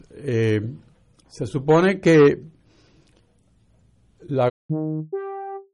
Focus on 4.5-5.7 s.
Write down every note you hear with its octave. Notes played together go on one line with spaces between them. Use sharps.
D#3
G4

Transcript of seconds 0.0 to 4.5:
eh, se supone que la